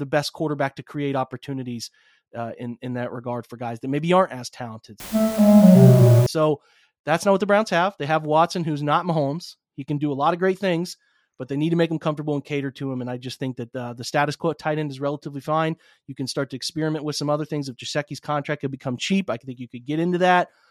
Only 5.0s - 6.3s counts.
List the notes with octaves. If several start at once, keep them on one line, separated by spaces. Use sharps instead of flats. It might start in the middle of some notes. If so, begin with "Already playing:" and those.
A3
G#3
F#3
C3
B2
A#2
B2